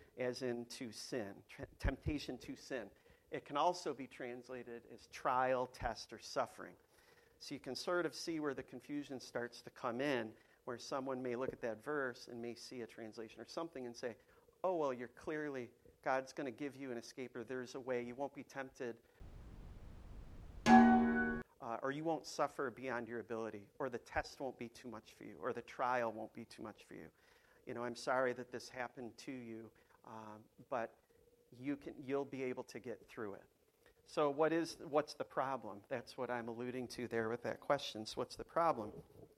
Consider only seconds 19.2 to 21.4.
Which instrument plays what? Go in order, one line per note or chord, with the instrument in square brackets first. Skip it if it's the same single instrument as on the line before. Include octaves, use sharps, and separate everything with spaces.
[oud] D#2 [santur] F#4 F#5 G#5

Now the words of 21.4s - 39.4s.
uh, or you won't suffer beyond your ability, or the test won't be too much for you, or the trial won't be too much for you. You know, I'm sorry that this happened to you, um, but you can, you'll be able to get through it. So, what is, what's the problem? That's what I'm alluding to there with that question. So, what's the problem?